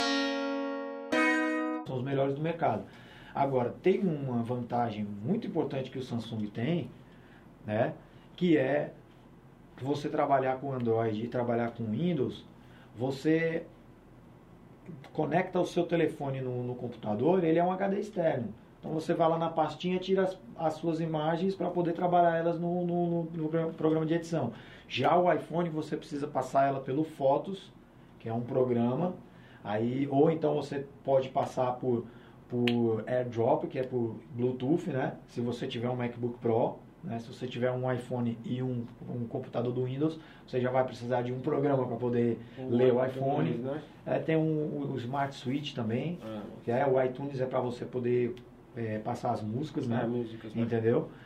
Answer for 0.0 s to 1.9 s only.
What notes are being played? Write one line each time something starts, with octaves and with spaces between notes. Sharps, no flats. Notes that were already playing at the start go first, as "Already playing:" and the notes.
Already playing: A#3 C#4
B3 D#4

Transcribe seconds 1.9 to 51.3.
são os melhores do mercado. Agora, tem uma vantagem muito importante que o Samsung tem, né? Que é você trabalhar com Android e trabalhar com Windows, você conecta o seu telefone no, no computador, ele é um HD externo. Então você vai lá na pastinha, tira as, as suas imagens para poder trabalhar elas no, no, no- no pro- programa de edição. Já o iPhone você precisa passar ela pelo Fotos, que é um programa, aí ou então você pode passar por por AirDrop, que é por Bluetooth, né? Se você tiver um MacBook Pro, né? Se você tiver um iPhone e um, um computador do Windows, você já vai precisar de um programa para poder ler o iPhone. Né? É, tem um, o Smart Switch também, Ah, que é o iTunes é para você poder é, passar as músicas, né? Músicas, né? Entendeu?